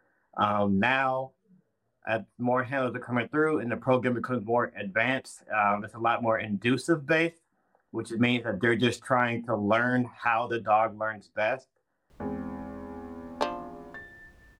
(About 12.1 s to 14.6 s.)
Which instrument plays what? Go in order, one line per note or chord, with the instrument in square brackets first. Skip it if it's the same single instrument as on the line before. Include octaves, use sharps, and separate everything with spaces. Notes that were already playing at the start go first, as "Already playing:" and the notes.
[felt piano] E2 G#3 C4
[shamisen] F3 D4
[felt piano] A6